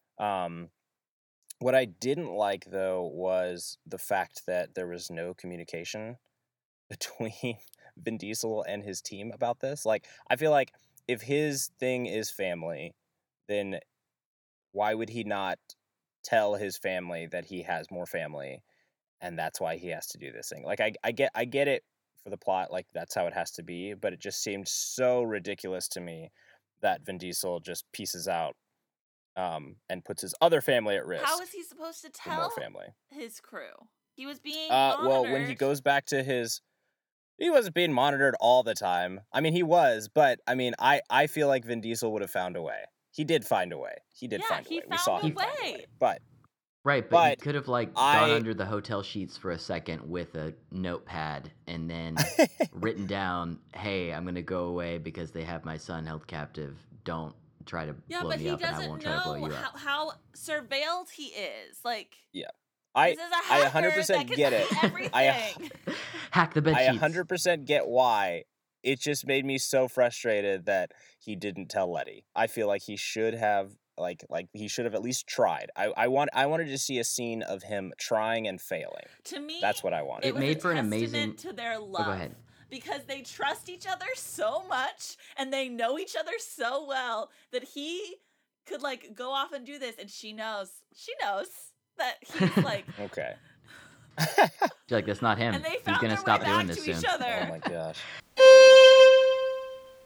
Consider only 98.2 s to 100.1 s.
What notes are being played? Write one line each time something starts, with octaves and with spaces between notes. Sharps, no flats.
C5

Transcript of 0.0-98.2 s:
Um, what I didn't like though was the fact that there was no communication between Vin Diesel and his team about this. Like, I feel like if his thing is family, then why would he not tell his family that he has more family and that's why he has to do this thing? Like I I get I get it for the plot, like that's how it has to be, but it just seemed so ridiculous to me that Vin Diesel just pieces out um and puts his other family at risk how is he supposed to tell family. his crew? He was being Uh, well, when he goes back to his, he wasn't being monitored all the time. I mean, he was, but I mean, I I feel like Vin Diesel would have found a way. He did find a way. He did Yeah, find a he way. we saw found a him find a way. way. But Right, but, he could have like gone I- under the hotel sheets for a second with a notepad and then written down, "Hey, I'm gonna go away because they have my son held captive. Don't try to yeah, blow but me he up, and I doesn't won't try to blow know you how, up." how surveilled he is. Like I this is a I hacker 100% that can get it. I Hack the bed I sheets. 100% get why it just made me so frustrated that he didn't tell Letty. I feel like he should have like like he should have at least tried. I, I want I wanted to see a scene of him trying and failing. To me, That's what I wanted. it It made for an testament amazing- to their Oh, love go ahead. because they trust each other so much and they know each other so well that he could like go off and do this and she knows she knows that he's like Okay. She's like, that's not him. and they He's gonna their stop way doing this to soon. each other Oh my gosh.